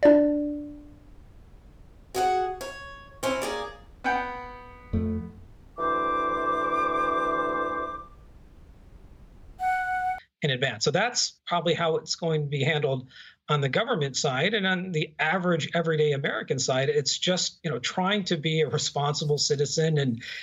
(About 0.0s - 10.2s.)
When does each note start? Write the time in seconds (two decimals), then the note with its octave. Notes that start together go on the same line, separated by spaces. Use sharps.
0.03 D4 D5
2.15 F#4 G#4 F#5
2.61 C#5
3.23 C4 C#4 E4
3.42 A#3 G#4 D5
4.04 B3 F#5 G5
4.93 F2 A3
5.78 D2 E3 C5 D6
9.60 F#5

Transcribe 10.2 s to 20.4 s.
in advance. So that's probably how it's going to be handled on the government side and on the average everyday American side. It's just, you know, trying to be a responsible citizen and